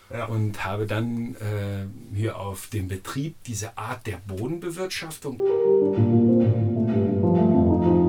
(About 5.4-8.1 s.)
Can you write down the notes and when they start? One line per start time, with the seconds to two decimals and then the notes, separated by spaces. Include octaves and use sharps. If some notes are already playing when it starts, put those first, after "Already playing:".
Already playing: G4
5.49 A#4
5.65 G3
5.81 D4
5.97 A#2
6.12 A#2
6.28 C4
6.44 A#2
6.60 A#2
6.76 A3
6.91 G2
7.07 G2
7.23 F3
7.38 A3
7.54 F2
7.70 D#4
7.85 F3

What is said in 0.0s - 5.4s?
Ja. Und habe dann äh, hier auf dem Betrieb diese Art der Bodenbewirtschaftung